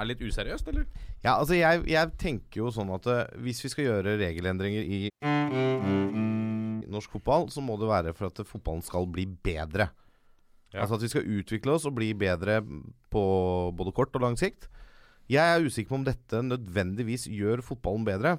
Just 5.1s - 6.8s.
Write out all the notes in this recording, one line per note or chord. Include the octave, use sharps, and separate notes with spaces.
D3
C3
G2
A2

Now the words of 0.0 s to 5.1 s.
Er det litt useriøst, eller? Ja, altså jeg, jeg tenker jo sånn at uh, hvis vi skal gjøre regelendringer i